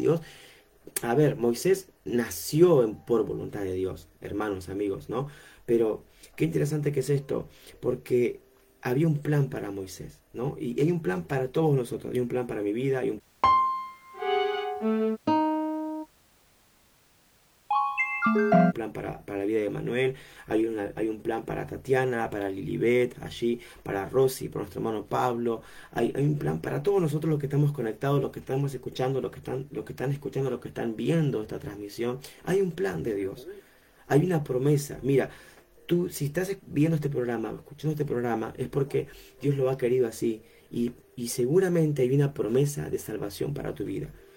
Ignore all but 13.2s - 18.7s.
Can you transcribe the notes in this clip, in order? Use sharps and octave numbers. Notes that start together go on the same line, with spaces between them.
C6
G4 G#4 F#5
A3
D#4
G#5 C6 C#6
C7 E7
A3 D6 F6
G#4 G6
F3 G3 B3 E5 F5 F6